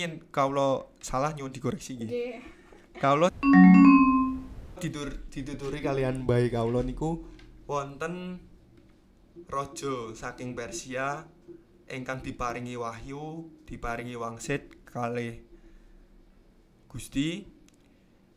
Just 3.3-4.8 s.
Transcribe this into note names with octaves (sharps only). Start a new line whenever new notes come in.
C#4
F#3
A3
C#4
C4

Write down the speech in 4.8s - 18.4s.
ditur dituturi kalian bae kawula niku wonten raja saking Persia ingkang diparingi wahyu, diparingi wangsit kalih Gusti